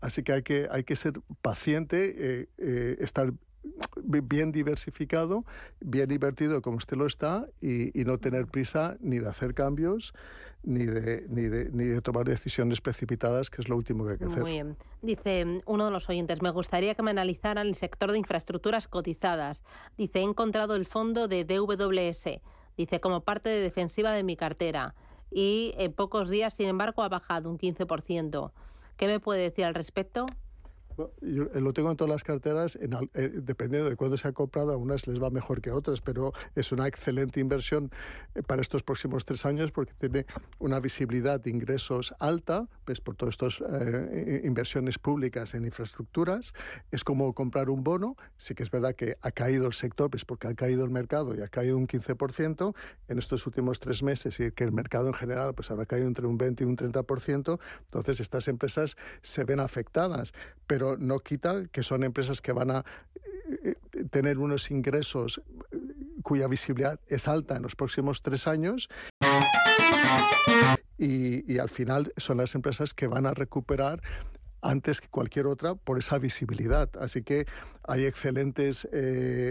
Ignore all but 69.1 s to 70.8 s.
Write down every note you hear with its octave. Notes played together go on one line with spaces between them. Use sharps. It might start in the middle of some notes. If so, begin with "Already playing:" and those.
C#3
G#5
F5
A4
E4
D4
C3
G#4
D5
A#3
C3